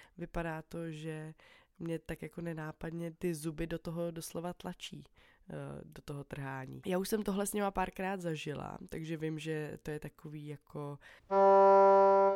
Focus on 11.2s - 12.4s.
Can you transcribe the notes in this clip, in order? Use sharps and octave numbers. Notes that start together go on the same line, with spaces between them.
G3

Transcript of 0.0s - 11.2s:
vypadá to, že mě tak jako nenápadně ty zuby do toho doslova tlačí, eh, do toho trhání. Já už jsem tohle s něma párkrát zažila, takže vím, že to je takový jako